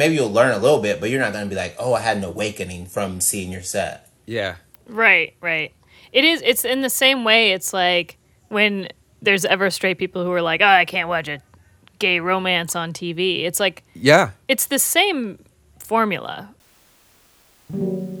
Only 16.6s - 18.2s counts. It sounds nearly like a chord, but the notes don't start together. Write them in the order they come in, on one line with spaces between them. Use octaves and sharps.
D#3 G3 A#3 F#3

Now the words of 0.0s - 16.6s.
Maybe you'll learn a little bit, but you're not going to be like, "Oh, I had an awakening from seeing your set." Yeah, Right, right. It is. It's in the same way. It's like when there's ever straight people who are like, "Oh, I can't watch a gay romance on TV." It's like yeah. it's the same formula.